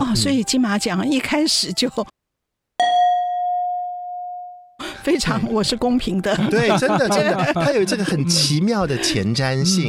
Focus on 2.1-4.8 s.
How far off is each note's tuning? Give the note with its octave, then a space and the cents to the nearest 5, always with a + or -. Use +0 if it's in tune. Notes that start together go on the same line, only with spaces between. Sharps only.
F5 +45